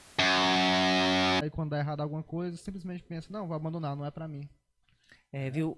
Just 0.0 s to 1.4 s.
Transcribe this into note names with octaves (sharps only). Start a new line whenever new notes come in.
F#2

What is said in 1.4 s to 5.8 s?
Aí quando dá errado alguma coisa, simplesmente pensa, não, vou abandonar, não é pra mim. É, viu?